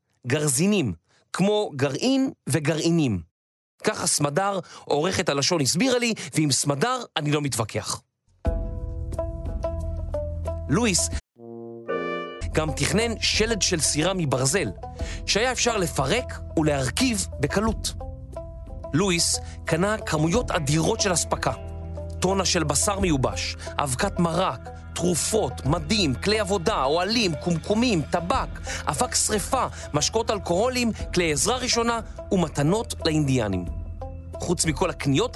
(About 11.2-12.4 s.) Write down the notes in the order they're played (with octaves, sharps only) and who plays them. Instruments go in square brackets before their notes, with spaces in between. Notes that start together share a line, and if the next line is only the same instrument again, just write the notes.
[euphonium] A#2
[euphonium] F2 [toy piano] G#4 A#4 C5 [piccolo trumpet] D5